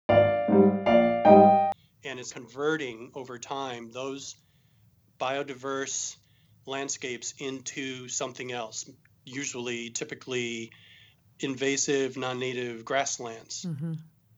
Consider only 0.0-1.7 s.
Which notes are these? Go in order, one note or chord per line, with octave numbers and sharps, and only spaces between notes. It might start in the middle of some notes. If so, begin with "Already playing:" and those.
G#1 D5 F5
G#2 G3
A#1 D5 F5
G#2 G3 D#5 G5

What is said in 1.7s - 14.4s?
and it's converting over time those biodiverse landscapes into something else, usually typically invasive non-native grasslands. Mm-hmm.